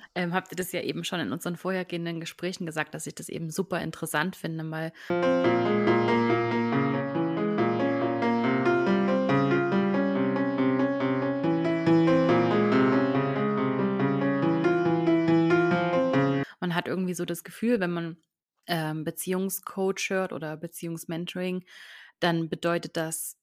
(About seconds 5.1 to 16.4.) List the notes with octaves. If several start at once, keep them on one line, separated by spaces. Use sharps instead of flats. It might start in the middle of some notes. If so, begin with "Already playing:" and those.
Already playing: F3
C4
A#2
G#3
A#2
A#3
A#2
A#3
C#3
C#4
E3
G#3
A#2
C#4
A#2
A#3
C3
F4
G3
C4
C#3
F4
G3
C#4
C3
C#4
C3
C#4
C3
C#4
E3
E4
E3
C4
A#2
G#3
C3
C#4
C#3
G#3
C3
G3
C#3
C#4
E3
F4
E3
E4
E3
F4
F3
C4
C#3